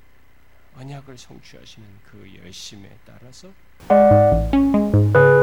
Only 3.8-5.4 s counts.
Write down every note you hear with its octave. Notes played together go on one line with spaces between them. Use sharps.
G#3 D5 F#5
G#2
A1
C#4
G#3
G#2
C#3 G#4 B4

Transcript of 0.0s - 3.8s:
언약을 성취하시는 그 열심에 따라서